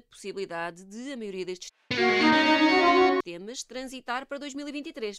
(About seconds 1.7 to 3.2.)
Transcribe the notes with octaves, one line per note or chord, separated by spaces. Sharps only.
B3
A#3 F#4
G#3
A#3 D#4
C#4
D#4
D#4
F#4
F4
F#4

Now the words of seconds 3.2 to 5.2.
temas transitar para 2023,